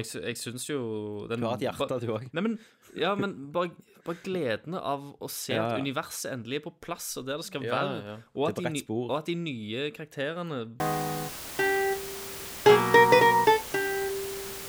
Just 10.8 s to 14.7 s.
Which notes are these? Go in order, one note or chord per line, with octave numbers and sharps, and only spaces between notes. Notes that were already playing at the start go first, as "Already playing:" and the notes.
Already playing: D#3 G#3 B3
G4
B2 F#3 A#3 G#4
A#4
B4
A#4
A4
G4